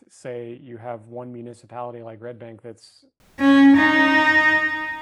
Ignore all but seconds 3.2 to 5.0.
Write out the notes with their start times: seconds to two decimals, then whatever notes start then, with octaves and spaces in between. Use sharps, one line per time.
3.40 C#4
3.76 D#4